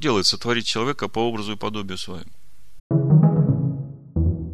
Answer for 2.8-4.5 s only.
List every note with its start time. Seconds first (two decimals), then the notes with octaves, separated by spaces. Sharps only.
2.91 C#3 E3
3.10 D#3 F#3
3.23 E3 G#3
3.36 C#3 E3
3.49 A2 C#3
4.16 E2
4.26 F#2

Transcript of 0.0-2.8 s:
делает, сотворить человека по образу и подобию своему.